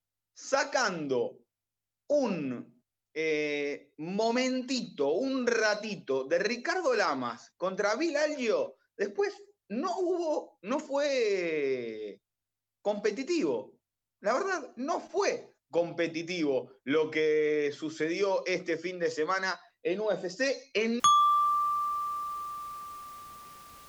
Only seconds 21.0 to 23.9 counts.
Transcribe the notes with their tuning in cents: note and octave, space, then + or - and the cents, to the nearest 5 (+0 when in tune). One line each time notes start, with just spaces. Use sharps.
D6 +5